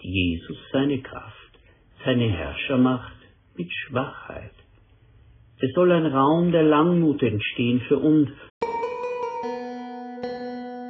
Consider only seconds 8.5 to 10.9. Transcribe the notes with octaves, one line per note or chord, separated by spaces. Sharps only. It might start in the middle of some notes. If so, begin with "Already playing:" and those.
A#4
B4
B4
A#4
B3
B3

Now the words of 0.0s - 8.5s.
Jesus seine Kraft, seine Herrschermacht mit Schwachheit. Es soll ein Raum der Langmut entstehen für uns,